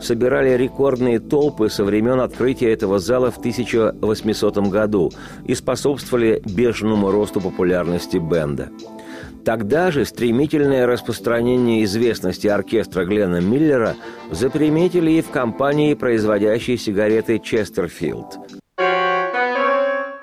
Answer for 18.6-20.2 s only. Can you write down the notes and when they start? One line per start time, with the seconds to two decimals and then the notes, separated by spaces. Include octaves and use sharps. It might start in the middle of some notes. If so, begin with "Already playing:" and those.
18.78 F3 F#4 G4 C#5
19.34 B3
19.55 C4 C#4 C#5